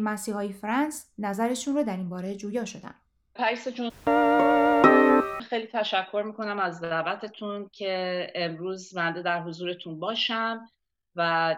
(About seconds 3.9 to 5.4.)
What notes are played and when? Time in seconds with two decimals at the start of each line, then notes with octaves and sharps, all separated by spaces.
4.07 D4 A#4 F5
4.39 C#5
4.84 C4 D4 G4 A4 D#5 E6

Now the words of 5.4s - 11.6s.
خیلی تشکر می‌کنم از دعوتتون که امروز بنده در حضورتون باشم و